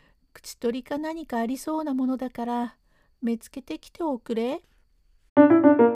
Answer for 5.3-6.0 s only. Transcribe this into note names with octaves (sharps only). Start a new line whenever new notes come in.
D4
E4
D4
A#3